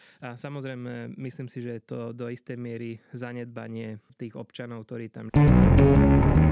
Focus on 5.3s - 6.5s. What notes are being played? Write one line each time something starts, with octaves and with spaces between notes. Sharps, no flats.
D3
B1
F1
C#3
C#2
D1
D#2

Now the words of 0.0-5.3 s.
a samozrejme, myslím si, že je to do istej miery zanedbanie tých občanov, ktorí tam